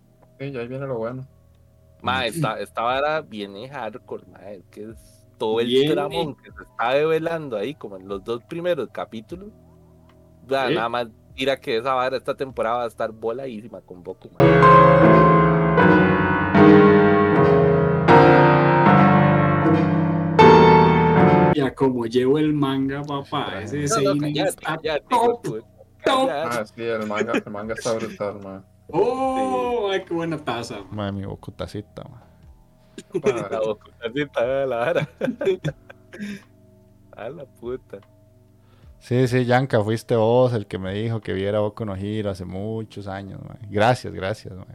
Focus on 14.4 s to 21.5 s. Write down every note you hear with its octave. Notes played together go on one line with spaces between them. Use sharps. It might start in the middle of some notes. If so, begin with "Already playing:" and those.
Already playing: C#2 C#3 E3 C#5
C5 C6
D2 C#3 E3 A3
G1 F#2 D#3 B4 B5
G2 D#3 G#3
F#1 E2 C#3
F2 D3 F3 A#4 A#5
G1 G2 D3 F3
G1 G2 E3
E2 B2 G3 A#3 A4 A5
F#2 D3 F3